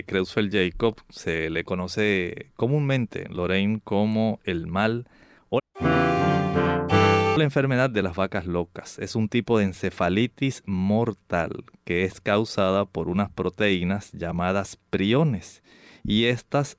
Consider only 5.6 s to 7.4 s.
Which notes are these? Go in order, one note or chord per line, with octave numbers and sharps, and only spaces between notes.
E2 C#3 E3 F4 G4
F#2 D3 F3
F2 D3 F3
G2 E3 G4 A4